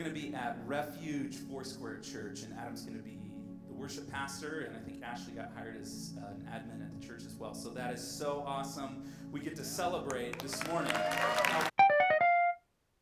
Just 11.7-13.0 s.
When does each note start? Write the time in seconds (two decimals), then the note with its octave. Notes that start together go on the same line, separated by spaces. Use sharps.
11.79 G5
11.90 D5
12.00 F#5
12.10 D#5
12.21 F5